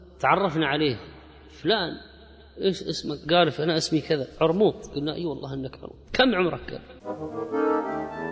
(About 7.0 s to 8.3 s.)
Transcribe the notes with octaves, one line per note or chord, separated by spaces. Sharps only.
G#2 G3 G#3 B3
E2 D#3
A2 A#3
A#3 C#4 D#4 A4
D#2 A3 G4
E2 A5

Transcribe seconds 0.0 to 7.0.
تعرفنا عليه. فلان. إيش اسمك؟ قال أنا اسمي كذا. عرموط. قلنا إي والله إنك عرموط. كم عمرك؟ قال